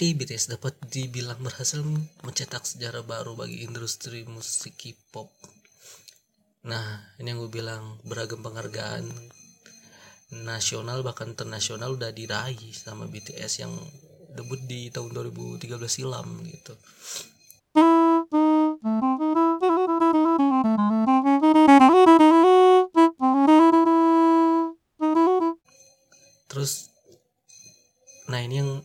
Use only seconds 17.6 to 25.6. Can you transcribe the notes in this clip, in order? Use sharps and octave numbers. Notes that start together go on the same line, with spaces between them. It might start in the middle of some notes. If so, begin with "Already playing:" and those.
D#4
E4
D#4
A3
C4
D#4
E4
F#4
E4
F#4
E4
E4
D#4
E4
C#4
C4
A3
G#3
A3
C4
C#4
D#4
D#4
C#4
C4
E4
F#4
E4
D#4
E4
F#4
E4
C4
C#4
D#4
E4
E4
E4
D#4
E4
F#4
E4